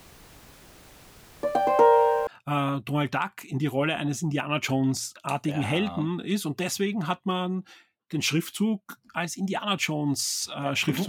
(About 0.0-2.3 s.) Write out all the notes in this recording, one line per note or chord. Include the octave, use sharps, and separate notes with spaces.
D5
G5
C5
A#4